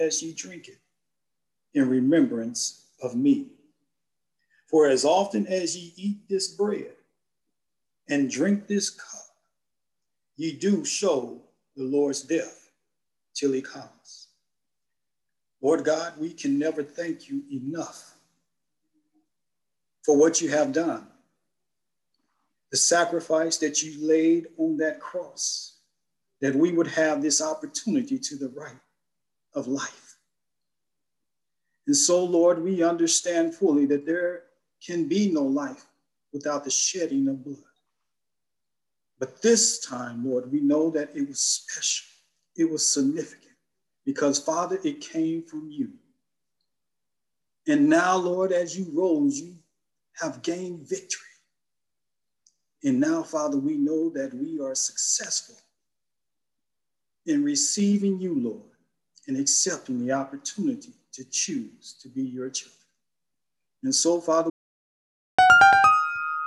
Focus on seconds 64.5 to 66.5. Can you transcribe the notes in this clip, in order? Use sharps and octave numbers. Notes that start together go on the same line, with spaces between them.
F#5
F6
G5
G5
D#6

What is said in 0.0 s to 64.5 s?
as ye drink it in remembrance of me. For as often as ye eat this bread and drink this cup, ye do show the Lord's death till he comes. Lord God, we can never thank you enough for what you have done. The sacrifice that you laid on that cross, that we would have this opportunity to the right of life. And so, Lord, we understand fully that there can be no life without the shedding of blood. But this time, Lord, we know that it was special, it was significant, because, Father, it came from you. And now, Lord, as you rose, you have gained victory. And now, Father, we know that we are successful in receiving you, Lord, and accepting the opportunity to choose to be your children. And so, Father,